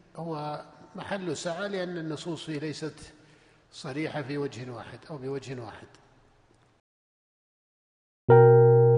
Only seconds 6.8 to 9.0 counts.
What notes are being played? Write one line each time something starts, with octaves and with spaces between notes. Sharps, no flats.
B2 A#4 G5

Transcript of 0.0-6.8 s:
هو محل سعة لأن النصوص فيه ليست صريحة في وجه واحد أو بوجه واحد.